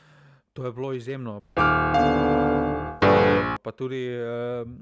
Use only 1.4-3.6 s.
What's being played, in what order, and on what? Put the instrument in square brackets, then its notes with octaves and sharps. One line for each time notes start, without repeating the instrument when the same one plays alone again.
[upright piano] D#1 D6 F6
[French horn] D3 [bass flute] B3 [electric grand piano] F5
[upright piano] A#1 [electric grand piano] G2 [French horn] D3 [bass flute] B4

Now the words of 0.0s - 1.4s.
To je bilo izjemno.